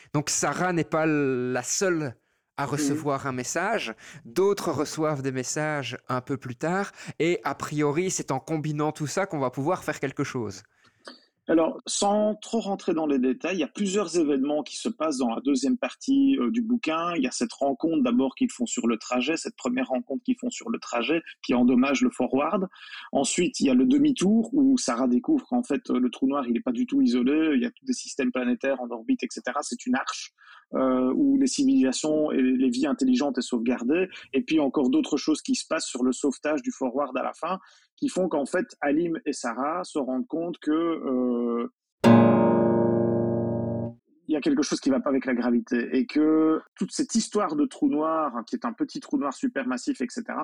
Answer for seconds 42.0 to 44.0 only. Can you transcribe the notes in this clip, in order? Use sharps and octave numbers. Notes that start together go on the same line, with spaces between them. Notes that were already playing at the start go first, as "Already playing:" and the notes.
F#2 A#2 D3 G#3